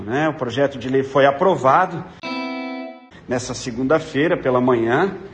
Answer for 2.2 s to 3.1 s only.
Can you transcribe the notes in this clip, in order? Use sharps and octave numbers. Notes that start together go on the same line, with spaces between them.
B3 C4 E4